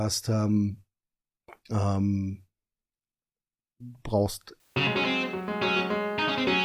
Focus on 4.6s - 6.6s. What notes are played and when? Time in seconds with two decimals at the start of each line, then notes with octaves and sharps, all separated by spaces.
4.76 C#3 F#3
4.86 G#3
4.95 F#3 C#4
5.05 C4
5.33 F#3
5.48 G#3
5.62 F#3 C#4
5.76 F#3
5.90 G#3
6.19 D#4
6.28 C#4
6.38 C4
6.47 F#3 C#4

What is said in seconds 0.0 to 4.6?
hast ähm, ähm, brauchst